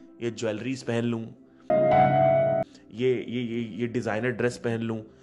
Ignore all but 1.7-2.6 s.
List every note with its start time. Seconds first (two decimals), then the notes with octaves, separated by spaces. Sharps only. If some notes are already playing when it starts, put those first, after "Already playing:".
Already playing: C#3 F3 A#3 D#5 F5
1.91 E5 F#5